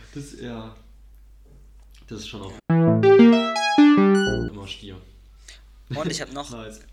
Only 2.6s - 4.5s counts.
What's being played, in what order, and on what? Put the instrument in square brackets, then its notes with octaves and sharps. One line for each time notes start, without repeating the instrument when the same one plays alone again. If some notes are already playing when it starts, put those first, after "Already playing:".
[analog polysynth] E3
A2
G4
A#3
E5
G#5
D4
G3
F#6
A#1